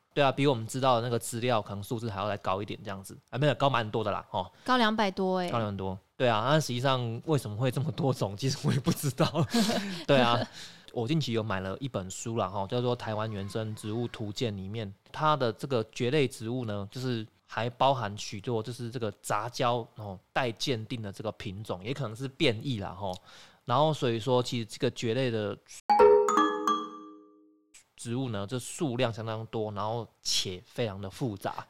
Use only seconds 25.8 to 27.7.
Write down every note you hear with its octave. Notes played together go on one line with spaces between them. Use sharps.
G#5
G#4 B4 A#5
D#6
D#4 D6
D6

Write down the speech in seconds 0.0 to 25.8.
对啊，比我们知道的那个资料可能数字还要再高一点这样子，啊，没有高蛮多的啦，哦，高两百多哎，高两百多。对啊，那实际上为什么会这么多种？其实我也不知道。对啊，我近期有买了一本书啦哈，叫做《台湾原生植物图鉴》，里面它的这个蕨类植物呢，就是还包含许多就是这个杂交哦待鉴定的这个品种，也可能是变异啦哈。然后所以说，其实这个蕨类的